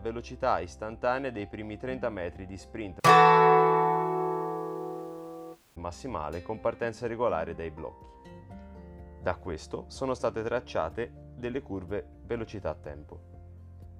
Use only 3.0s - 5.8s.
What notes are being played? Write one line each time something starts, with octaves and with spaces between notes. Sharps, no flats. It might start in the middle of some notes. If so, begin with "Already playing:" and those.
E3 F#4 A4